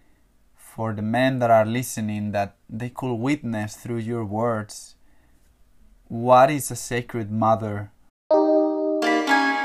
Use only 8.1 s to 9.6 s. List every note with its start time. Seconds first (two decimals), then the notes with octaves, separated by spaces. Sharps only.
8.31 D#4 G4
9.02 A#3 D5 B5
9.27 C#4 D#4 G#5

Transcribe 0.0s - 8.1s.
for the men that are listening that they could witness through your words what is a sacred mother